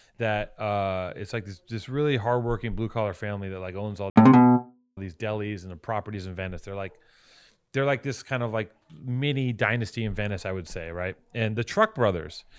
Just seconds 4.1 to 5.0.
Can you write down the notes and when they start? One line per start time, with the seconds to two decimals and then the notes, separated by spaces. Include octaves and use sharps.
4.17 A2
4.25 C3
4.33 B2